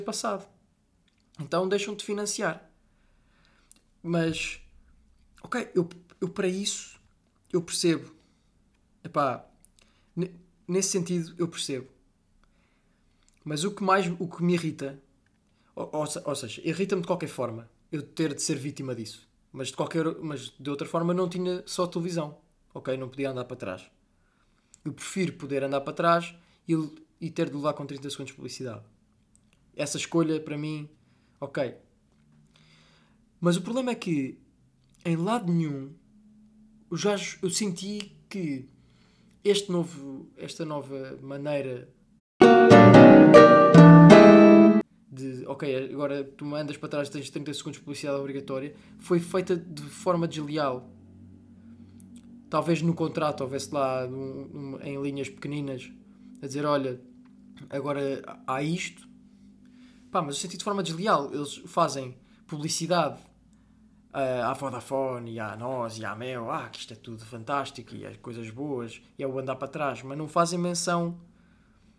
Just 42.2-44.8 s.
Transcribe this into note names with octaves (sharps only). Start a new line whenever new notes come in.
A#3 F#4
A#2 F#3 G3 A3 D4
D#3 F#3 G#3 B3 C#4
G4 A#4 D5
E3 D4
G#3 A3 E4 G4 G#4 E5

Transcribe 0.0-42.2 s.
passado. Então deixam de financiar. Mas, ok, eu, eu para isso, eu percebo. Epá, nesse sentido, eu percebo. Mas o que mais, o que me irrita, ou, ou, seja, irrita-me de qualquer forma, eu ter de ser vítima disso. Mas de, qualquer, mas de outra forma não tinha só televisão. Ok? Não podia andar para trás. Eu prefiro poder andar para trás e, e ter de levar com 30 segundos de publicidade. Essa escolha, para mim, ok. Mas o problema é que, em lado nenhum, eu já eu senti que este novo, esta nova maneira